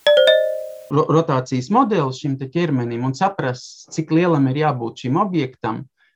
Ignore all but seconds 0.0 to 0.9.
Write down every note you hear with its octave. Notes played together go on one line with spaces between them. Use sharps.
D5
C5
D#5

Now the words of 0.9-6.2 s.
rotācijas modeli šim ķermenim un saprast, cik lielam ir jābūt šim objektam, Eh,